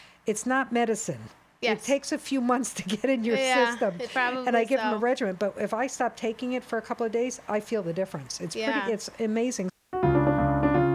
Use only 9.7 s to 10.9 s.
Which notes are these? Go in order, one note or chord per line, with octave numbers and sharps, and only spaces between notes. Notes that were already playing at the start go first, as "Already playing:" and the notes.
F#4
C#2 C#3 F4
D4
D4
C#2 C#3
D4
C#3 F4